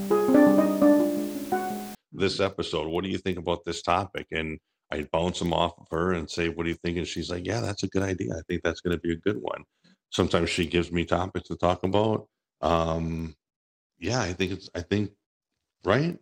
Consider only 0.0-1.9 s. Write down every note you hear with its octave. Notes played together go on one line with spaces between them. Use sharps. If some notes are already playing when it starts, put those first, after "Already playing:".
Already playing: G3
F4 G#4
C4
D4 D5
G3
D#4 D#5
G3
G#3 D4 D5
F4
G#3
C#4
G#3 F#4 F#5
G#3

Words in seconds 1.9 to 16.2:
this episode? What do you think about this topic?" And I bounce them off of her and say, "What do you think?" And she's like, "Yeah, that's a good idea. I think that's going to be a good one." Sometimes she gives me topics to talk about. Um, yeah, I think it's. I think right.